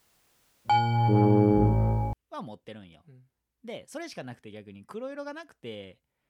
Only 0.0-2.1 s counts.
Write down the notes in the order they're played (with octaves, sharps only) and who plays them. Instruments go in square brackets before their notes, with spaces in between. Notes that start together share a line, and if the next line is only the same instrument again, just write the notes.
[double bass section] A#2 [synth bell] G#5
[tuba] G#2
[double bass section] A1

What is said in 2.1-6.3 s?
は持ってるんよ。うん。でそれしかなくて逆に。黒色がなくて